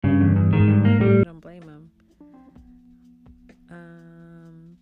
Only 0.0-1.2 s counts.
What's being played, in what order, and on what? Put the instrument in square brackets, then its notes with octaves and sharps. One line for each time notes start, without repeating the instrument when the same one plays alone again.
[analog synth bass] G2 [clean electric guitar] C#3
[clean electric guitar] E2
E2
[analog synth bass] G#2 [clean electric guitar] D#3
[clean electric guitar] G2
A#3
[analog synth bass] A2 [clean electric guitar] G3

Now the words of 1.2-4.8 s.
don't blame him. Um,